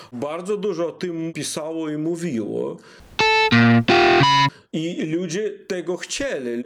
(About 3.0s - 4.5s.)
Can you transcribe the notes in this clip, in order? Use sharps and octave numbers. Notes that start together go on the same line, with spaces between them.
A4
A#2
F4 G4
C#3 B5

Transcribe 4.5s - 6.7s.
I ludzie tego chcieli.